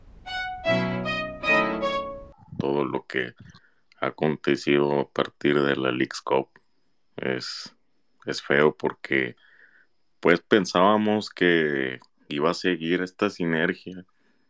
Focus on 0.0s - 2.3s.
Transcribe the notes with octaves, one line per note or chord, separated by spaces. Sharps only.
F#5
B2 F#3 C#4 E4 E5
D#5
D#3 F#3 A3 C#4 E4 D#5
C#5